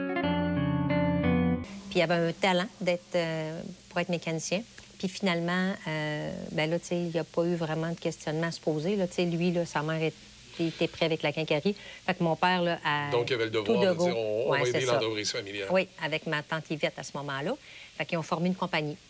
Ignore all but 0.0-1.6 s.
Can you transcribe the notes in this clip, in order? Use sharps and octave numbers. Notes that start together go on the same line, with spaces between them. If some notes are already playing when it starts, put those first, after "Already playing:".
Already playing: F#3 C#4
F#4
F4
F2 D4
C#3
F2 D4
F2 B3